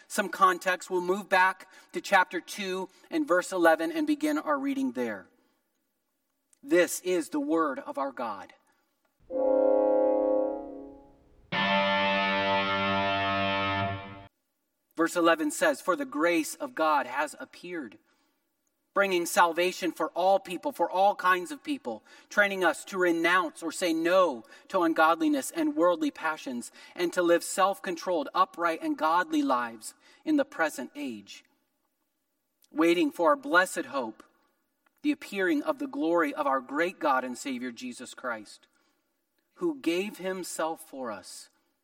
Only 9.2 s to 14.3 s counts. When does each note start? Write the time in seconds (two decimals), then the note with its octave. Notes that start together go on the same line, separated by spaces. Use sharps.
9.31 B3 C#4 D#4 F4 G#4 C5
11.53 G2 D4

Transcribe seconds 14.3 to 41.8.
Verse 11 says, For the grace of God has appeared, bringing salvation for all people, for all kinds of people, training us to renounce or say no to ungodliness and worldly passions, and to live self controlled, upright, and godly lives in the present age, waiting for our blessed hope, the appearing of the glory of our great God and Savior Jesus Christ, who gave himself for us